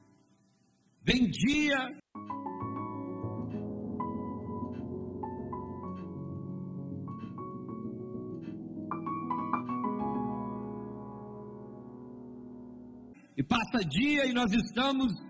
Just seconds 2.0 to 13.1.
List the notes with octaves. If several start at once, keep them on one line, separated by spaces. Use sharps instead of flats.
G#2 C#6
C#4 B5
F#3 A5
A1 C#6
G#2 C#6
C#4
F#3
A1
E2
G#3
B2
F#1
E2 B5
G#3
B2
F#1
B2
C#2
F#3
C#2
B2 A5
C#2
F#3 B5
C#2
F#2 C#6
E3
C#3
G#1
F#2
E3
C#3
G#1
A2 C#6
B1
F#3 C#6
B1
A2 C#6
B1
F#3
B1
E3
G#2
B3
G#2
E3 D6
G#2 C#6
B3
B5
G#2 C#6
B2 D6
B3 C#6
G#3 B5
C#2 G#5
B2 G#5
B3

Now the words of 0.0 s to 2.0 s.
Vem dia